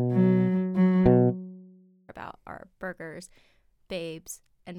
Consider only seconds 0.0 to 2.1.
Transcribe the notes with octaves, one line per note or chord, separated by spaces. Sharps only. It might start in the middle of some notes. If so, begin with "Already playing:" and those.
Already playing: B2
F#3
F#3
B2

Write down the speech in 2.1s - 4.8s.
about are burgers, babes, and